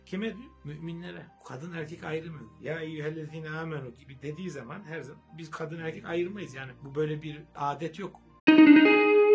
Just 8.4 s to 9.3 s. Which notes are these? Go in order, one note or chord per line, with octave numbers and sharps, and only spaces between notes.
D#4
D#4
D4
D#4
G#4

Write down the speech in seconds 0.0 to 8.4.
Kime diyor? Müminlere. Kadın erkek ayrımı. Ya eyyühellezine amenu gibi dediği zaman her zaman biz kadın erkek ayırmayız. Yani bu böyle bir adet yok.